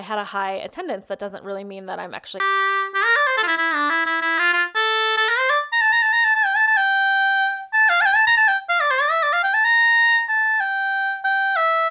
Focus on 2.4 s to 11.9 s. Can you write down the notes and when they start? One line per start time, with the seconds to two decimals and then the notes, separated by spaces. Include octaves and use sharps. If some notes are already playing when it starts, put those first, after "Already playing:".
Already playing: G4
2.94 G4
3.05 A#4
3.16 D5
3.27 C5
3.37 A4
3.43 F4
3.47 E4
3.58 E4
3.74 D4
3.90 E4
4.06 E4
4.22 E4
4.39 F4
4.53 F4
4.76 A4
5.17 A4
5.29 A#4
5.39 C5
5.50 D5
5.72 A#5
5.82 A5
5.93 A#5
6.02 A5
6.13 A#5
6.25 A5
6.36 A5
6.45 G5
6.56 A5
6.67 A5
6.77 G5
7.73 A5
7.89 F5
8.01 A5
8.06 G5
8.16 A5
8.27 A#5
8.37 A5
8.48 G5
8.69 F5
8.80 D5
8.91 C5
9.01 D5
9.11 E5
9.23 D5
9.33 F5
9.44 G5
9.54 A5
9.65 A#5
10.29 A5
10.60 G5
11.24 G5
11.56 E5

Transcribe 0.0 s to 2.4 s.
had a high attendance. That doesn't really mean that I'm actually